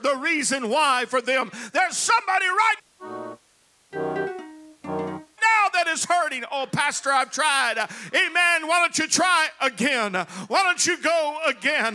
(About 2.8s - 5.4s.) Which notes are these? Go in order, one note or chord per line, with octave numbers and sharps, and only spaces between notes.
A#2 A3 D#4 F#4
F#2 D#3 F#3 G4
G4
F#4
D#4
F#2 D#3 F#3 D4
D4
D#4